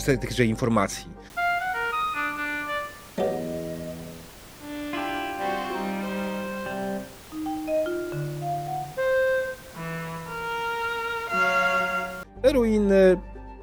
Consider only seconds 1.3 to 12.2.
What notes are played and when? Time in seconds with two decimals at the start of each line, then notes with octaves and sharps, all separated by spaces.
1.37 F5
1.61 F#5
1.74 A#4
1.93 D#6
2.15 D4
2.37 D4
2.68 D5
3.18 E2 F#3 A3 B3 G4 D#5
4.61 D4
4.93 E4 F4 G4
5.40 G3 C4 F#4 C5
5.74 G3 D#4
6.03 C5
6.66 C3 G3
7.32 D#4
7.46 G5
7.68 D#5
7.86 F4
8.12 D3
8.42 F5
8.67 F#5
8.97 C5
9.75 E3
10.29 A#4
11.29 F#3 F5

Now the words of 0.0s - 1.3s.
tejże informacji.